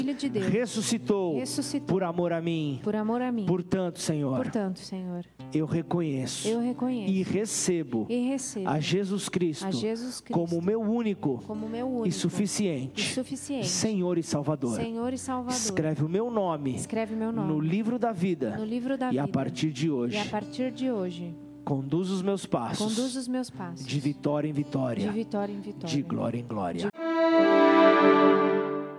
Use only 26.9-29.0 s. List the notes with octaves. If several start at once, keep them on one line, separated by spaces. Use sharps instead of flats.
E4
D3 G3 D4